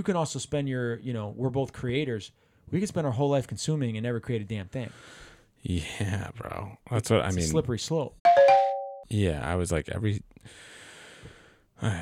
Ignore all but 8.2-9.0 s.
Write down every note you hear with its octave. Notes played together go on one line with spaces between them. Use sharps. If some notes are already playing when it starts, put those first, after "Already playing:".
F5
C#5
G5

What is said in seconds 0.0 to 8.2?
can also spend your you know we're both creators we can spend our whole life consuming and never create a damn thing yeah, bro. That's what I mean. slippery slope